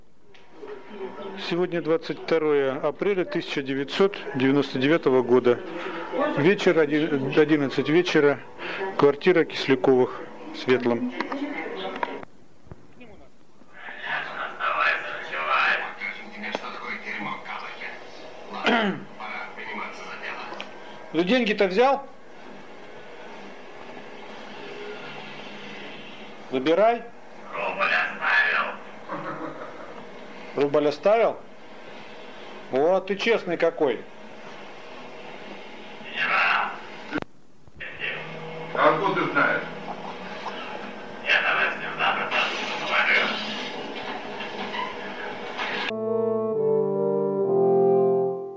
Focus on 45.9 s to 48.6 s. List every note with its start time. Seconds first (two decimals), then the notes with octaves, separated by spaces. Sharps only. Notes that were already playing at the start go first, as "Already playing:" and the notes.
Already playing: A#2 A3
46.07 A#4
46.51 D3 G3 A4
46.95 A#4
47.39 C3 F3 A3 G4